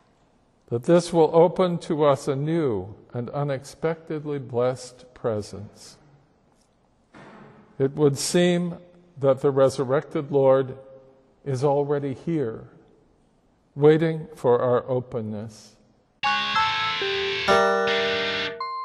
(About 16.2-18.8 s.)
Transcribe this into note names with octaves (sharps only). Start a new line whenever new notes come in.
G#3 C#5 G#5 C#6 F#6
A4 C5 A5 E6 G#6
G4
G3 A#4 E5 F#6
D4 D#4
C6